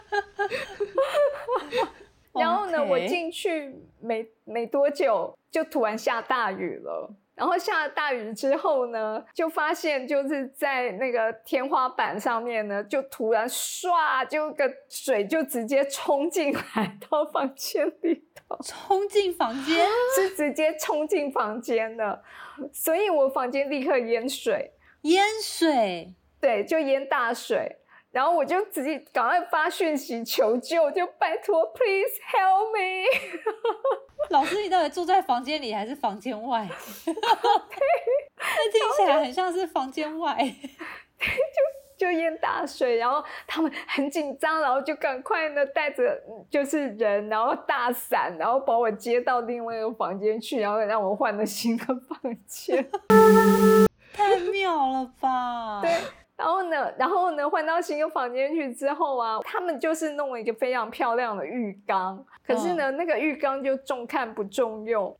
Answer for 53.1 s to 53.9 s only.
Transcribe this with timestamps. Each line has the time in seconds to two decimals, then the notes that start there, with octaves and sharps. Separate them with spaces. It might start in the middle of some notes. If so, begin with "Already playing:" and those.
Already playing: G3 A4
53.59 A4